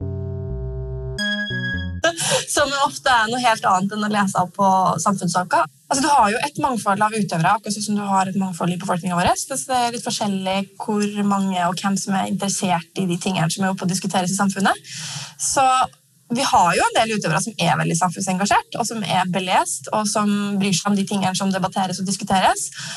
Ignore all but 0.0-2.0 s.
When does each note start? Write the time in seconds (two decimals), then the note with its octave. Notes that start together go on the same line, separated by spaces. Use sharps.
0.01 F#2 C3
0.50 B1
1.18 G#3 G#6
1.50 B2 F#3
1.74 F2